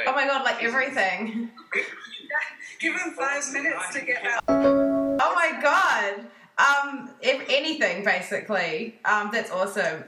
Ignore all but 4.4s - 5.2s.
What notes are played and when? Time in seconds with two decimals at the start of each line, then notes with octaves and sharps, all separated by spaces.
4.48 C#4 E5
4.64 C#4 C#5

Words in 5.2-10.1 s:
Oh my god. Um, if anything, basically. Um, that's awesome.